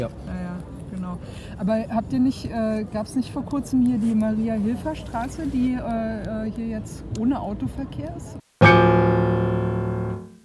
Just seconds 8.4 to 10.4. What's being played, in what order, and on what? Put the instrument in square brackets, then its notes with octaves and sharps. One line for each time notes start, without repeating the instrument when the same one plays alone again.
[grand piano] D1 F3 G#5 D6 G6 C#7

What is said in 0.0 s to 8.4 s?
Ja. ja, genau. Aber habt ihr nicht, äh, gab es nicht vor kurzem hier die Maria-Hilfer-Straße, die äh, äh, hier jetzt ohne Autoverkehr ist?